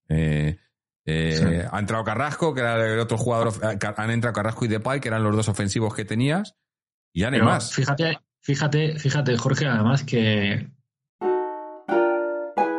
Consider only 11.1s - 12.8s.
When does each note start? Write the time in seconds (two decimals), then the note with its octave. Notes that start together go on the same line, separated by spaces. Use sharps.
11.21 D#4 F#4 A4
11.88 D4 F4 A#4 G5
12.57 E4 G#4 B4 G#5